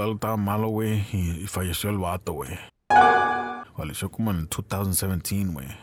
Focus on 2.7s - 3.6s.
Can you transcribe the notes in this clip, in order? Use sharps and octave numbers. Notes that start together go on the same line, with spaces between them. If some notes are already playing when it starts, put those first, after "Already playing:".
G#5
F#5
D6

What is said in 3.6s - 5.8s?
Falleció como en el 2017, güey.